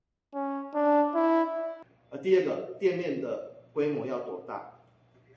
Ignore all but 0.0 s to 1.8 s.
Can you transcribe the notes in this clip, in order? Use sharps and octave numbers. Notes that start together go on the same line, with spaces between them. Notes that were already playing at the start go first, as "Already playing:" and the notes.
C#4
D4
E4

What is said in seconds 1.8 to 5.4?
呃，第二个，店面的规模要多大？